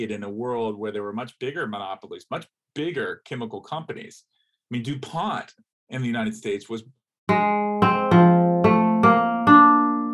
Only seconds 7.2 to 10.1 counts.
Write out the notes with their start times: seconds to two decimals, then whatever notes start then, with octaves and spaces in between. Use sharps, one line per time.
7.29 G#3
7.82 C4
8.11 F3
8.64 A3
9.03 A#3
9.47 D4